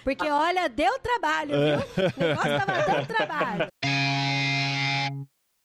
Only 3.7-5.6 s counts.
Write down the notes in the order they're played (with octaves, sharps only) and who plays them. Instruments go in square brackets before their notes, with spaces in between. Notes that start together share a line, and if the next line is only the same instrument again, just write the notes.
[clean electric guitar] C#3 [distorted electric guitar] F5 G#5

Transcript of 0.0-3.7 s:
porque olha, deu trabalho, viu? O negócio tava dando trabalho.